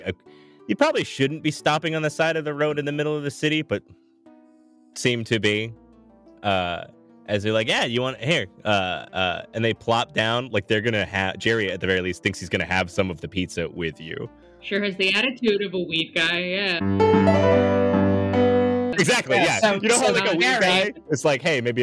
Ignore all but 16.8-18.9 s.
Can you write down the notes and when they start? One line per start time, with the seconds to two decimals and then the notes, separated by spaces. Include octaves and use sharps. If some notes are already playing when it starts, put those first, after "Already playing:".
Already playing: G2
17.00 A4
17.13 G2
17.27 E5
17.34 D5
17.43 B4
17.52 B3 D5
17.93 G2
18.33 B3